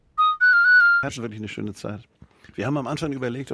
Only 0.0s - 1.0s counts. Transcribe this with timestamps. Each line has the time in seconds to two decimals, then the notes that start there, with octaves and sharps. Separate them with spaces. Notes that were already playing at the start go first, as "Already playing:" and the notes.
0.18 D#6
0.41 F#6
0.53 F6
0.65 F#6
0.80 F6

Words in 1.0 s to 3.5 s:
hatten wirklich eine schöne Zeit. Wir haben am Anfang überlegt,